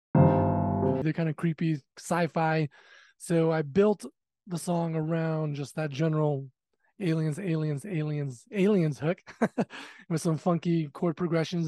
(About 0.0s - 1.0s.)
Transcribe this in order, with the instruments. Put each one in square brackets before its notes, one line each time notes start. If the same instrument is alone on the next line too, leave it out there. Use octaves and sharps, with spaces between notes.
[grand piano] G1 G2 D#3 C5
C3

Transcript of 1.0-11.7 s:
They're kind of creepy, sci-fi. So I built the song around just that general aliens, aliens, aliens, aliens hook with some funky chord progressions.